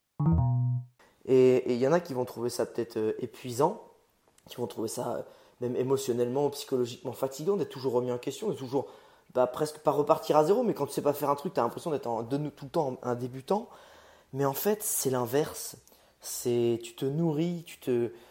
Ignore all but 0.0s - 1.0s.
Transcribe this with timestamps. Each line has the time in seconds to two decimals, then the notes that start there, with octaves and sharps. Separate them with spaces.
0.20 D3
0.26 E3
0.32 E2
0.38 B2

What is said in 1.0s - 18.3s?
Et et il y en a qui vont trouver ça peut-être euh, épuisant, qui vont trouver ça euh, même émotionnellement ou psychologiquement fatigant d'être toujours remis en question, de toujours bah, presque pas repartir à zéro, mais quand tu sais pas faire un truc, tu as l'impression d'être tout le temps un débutant. Mais en fait, c'est l'inverse. C'est tu te nourris, tu te